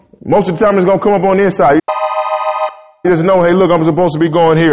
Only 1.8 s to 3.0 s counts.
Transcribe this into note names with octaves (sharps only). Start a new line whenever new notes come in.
D#5 G5 A5 B5 C6 D#6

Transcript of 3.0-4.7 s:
You just know, hey, look, I'm supposed to be going here.